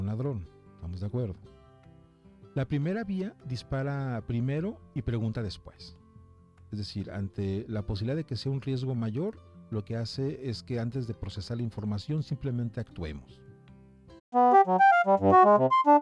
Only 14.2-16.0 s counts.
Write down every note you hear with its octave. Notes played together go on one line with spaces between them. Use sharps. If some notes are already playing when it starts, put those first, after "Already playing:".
B3
G4
F#3
G5
F5
G3
G2
F#4
G#3
C3
C6
D4